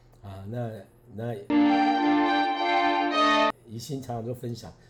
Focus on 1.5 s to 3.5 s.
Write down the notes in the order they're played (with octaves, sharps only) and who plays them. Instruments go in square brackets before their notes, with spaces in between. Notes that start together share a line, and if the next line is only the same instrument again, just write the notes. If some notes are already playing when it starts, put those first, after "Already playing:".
Already playing: [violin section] A#3 D4 A4
G5
D4 F4 A4
G5
D4 F4 A4 G5
A3 D4 A4 D#5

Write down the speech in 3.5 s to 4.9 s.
宜心常常就分享，